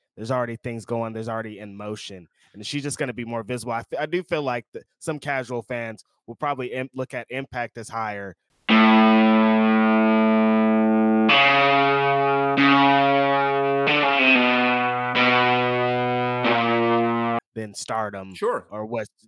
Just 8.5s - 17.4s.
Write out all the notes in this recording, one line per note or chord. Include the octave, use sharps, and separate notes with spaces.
A2
C#3
C#3
D3
C#3
C3
B2
B2
A#2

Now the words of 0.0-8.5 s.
There's already things going. There's already in motion, and she's just going to be more visible. I, f- I do feel like the, some casual fans will probably Im- look at Impact as higher